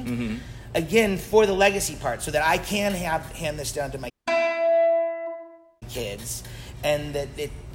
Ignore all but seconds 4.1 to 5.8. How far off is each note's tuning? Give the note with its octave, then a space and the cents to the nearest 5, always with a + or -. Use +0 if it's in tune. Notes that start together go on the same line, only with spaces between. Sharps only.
E4 +20